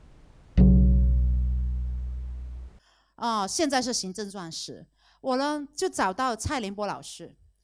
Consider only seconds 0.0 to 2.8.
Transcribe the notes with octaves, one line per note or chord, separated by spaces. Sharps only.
B1 C#3 F#3